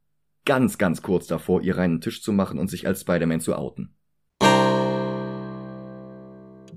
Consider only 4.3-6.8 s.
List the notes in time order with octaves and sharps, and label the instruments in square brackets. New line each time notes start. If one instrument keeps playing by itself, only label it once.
[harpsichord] C2 C3 D4 C5 G5 A#5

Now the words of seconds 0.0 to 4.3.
ganz, ganz kurz davor, ihr reinen Tisch zu machen und sich als Spider-Man zu outen.